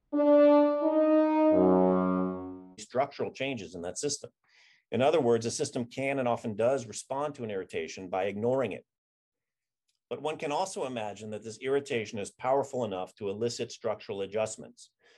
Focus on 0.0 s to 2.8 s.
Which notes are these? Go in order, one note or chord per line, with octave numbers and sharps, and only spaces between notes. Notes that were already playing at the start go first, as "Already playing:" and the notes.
D4
D#4
F#2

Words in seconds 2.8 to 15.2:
structural changes in that system. In other words, a system can and often does respond to an irritation by ignoring it. But one can also imagine that this irritation is powerful enough to elicit structural adjustments,